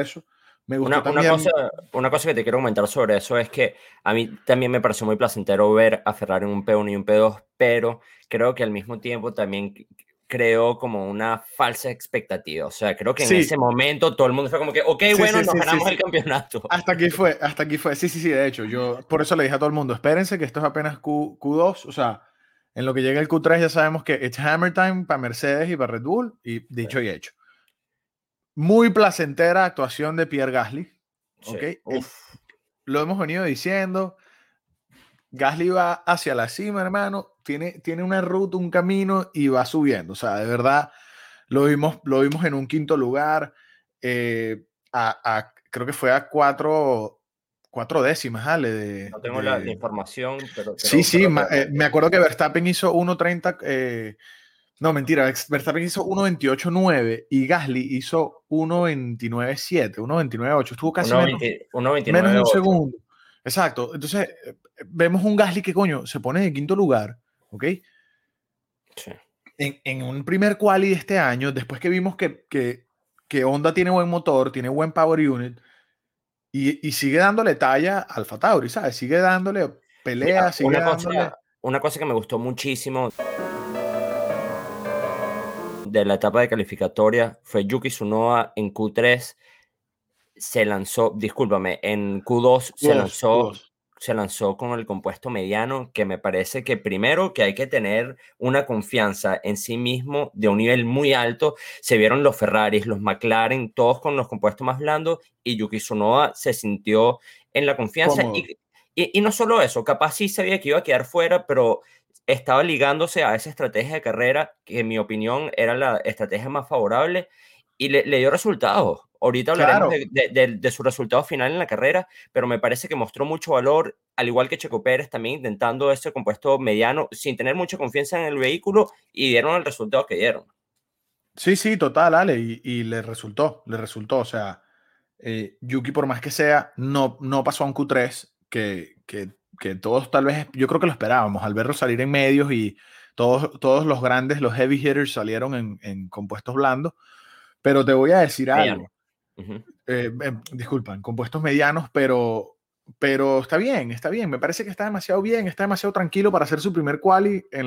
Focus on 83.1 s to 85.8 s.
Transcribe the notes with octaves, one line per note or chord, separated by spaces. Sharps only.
B3 C#5 D#5
F#3
A2
B3 D5 E5
A2 D5 E5
B3 D5 E5
D#3 C#5 D#5
F#2
G#3
F#2 C5 D5
F#2 C#5 D#5
G#3 C#5 D#5
A3
F3